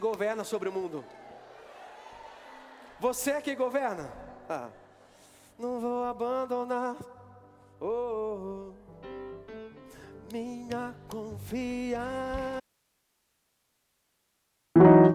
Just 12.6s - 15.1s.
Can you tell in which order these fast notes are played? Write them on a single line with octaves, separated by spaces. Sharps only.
E3 F#3 D#4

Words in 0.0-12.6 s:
governa sobre o mundo. Você é quem governa. Ah, não vou abandonar. Oh, minha confiança